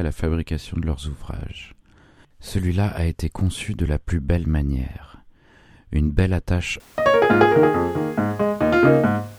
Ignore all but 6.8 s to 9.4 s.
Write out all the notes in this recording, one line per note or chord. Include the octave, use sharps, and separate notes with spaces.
D#5
C#5
A#4
G#4
G#2 F4
G#4
D#3 A#3 A#4
G#4
F2
D#3 A#3
G#2
G#3
D#2 D#4
F4
C#3 A#3 D#4
G#2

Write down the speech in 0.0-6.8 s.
à la fabrication de leurs ouvrages. Celui-là a été conçu de la plus belle manière. Une belle attache